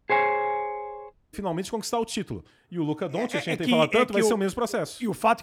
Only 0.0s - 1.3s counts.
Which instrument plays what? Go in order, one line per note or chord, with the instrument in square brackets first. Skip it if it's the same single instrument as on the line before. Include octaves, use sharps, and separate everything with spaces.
[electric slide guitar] G#4 C5 C#5 G#5